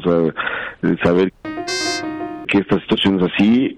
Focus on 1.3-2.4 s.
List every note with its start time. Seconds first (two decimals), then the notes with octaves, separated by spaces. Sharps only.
1.45 D#4
1.57 F4
1.68 F#4 C5
1.81 D#4
1.85 F4
2.03 D#4
2.20 F4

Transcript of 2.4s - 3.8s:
que esta situación es así,